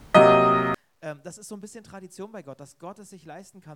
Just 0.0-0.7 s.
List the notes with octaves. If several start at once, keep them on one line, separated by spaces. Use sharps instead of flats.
C3 F#3 A#3 D#5 D#6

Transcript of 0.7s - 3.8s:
Ähm, das ist so ein bisschen Tradition bei Gott, dass Gott es sich leisten kann,